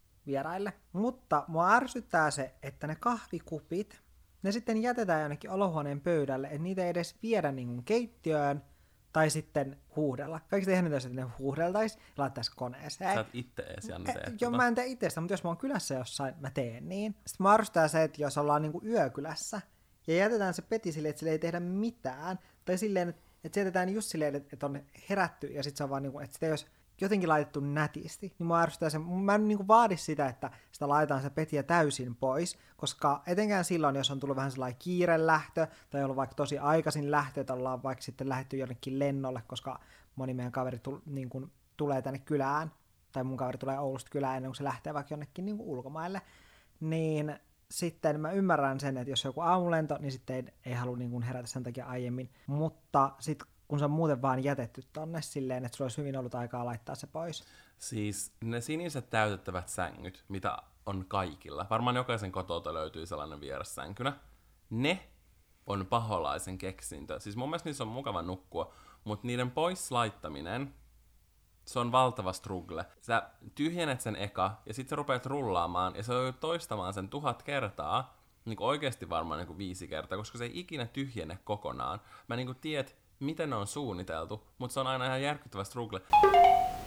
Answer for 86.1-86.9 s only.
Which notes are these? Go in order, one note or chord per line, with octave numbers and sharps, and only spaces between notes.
G#5
G4
F5
F#5